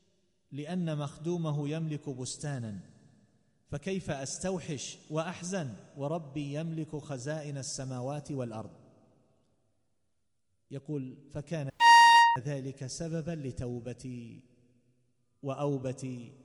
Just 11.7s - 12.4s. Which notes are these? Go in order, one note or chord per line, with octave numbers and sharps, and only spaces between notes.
A#5